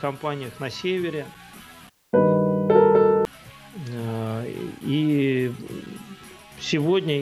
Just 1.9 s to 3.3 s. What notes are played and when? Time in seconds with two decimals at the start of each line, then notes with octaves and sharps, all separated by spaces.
2.13 G2 D#3 G3 B4
2.70 A4
2.75 A#4
2.95 A4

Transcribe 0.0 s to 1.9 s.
компаниях на севере.